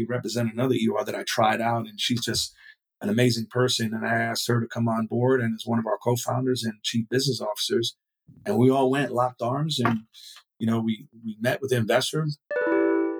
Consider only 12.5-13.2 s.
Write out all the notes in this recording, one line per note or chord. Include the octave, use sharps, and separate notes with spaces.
D5
B4
A4
E4
G4